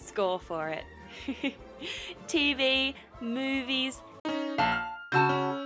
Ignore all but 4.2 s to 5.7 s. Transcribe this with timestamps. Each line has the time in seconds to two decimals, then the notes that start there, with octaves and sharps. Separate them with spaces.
4.25 C#4 D#4
4.58 A#1 F5 A5
4.72 F6
5.12 C#3 F#4 A5 E6 G6
5.29 C#4